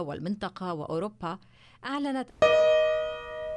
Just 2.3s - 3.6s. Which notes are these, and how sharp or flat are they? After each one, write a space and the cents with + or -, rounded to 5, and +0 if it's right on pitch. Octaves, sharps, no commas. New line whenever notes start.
B4 -45 D#5 +0 D6 +0